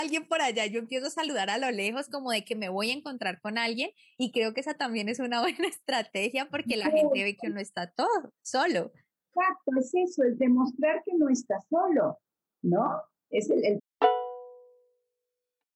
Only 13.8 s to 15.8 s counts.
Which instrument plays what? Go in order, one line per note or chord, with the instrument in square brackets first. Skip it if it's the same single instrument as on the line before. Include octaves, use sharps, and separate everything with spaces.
[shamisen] A4 B4 F#5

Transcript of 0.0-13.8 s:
alguien por allá, yo empiezo a saludar a lo lejos como de que me voy a encontrar con alguien y creo que esa también es una buena estrategia porque la gente ve que uno está todo solo. Exacto, es eso, es demostrar que no está solo, ¿no? Es el,